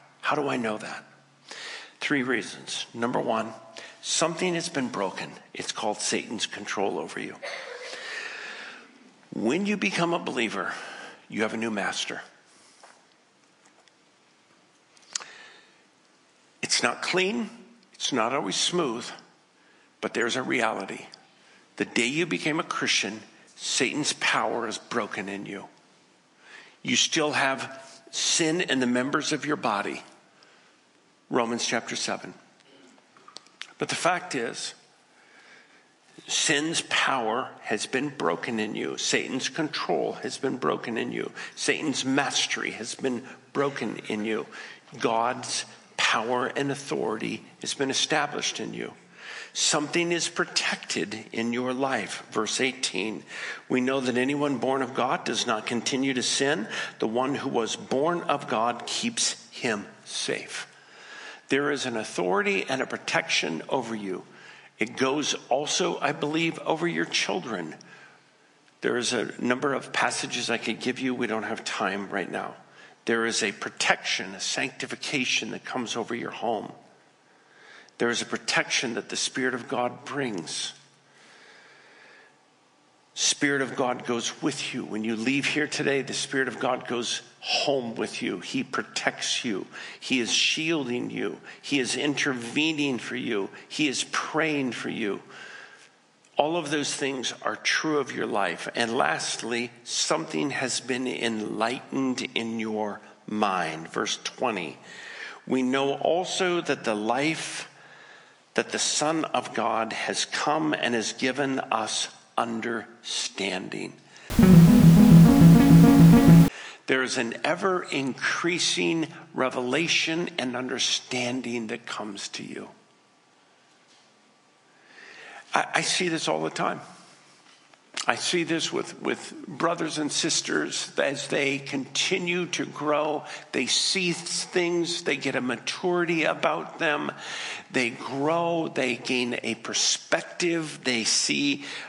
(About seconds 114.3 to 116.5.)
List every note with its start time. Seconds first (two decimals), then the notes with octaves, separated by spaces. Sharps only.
114.39 F#3 A#3
114.53 E3
114.67 G#3 B3
114.83 E3
114.97 G#3 B3
115.11 E3
115.25 A#3 C#4
115.41 E3
115.55 A#3 C#4
115.70 E3
115.83 A#3 C#4
115.99 E3
116.13 A#3 C#4
116.28 E3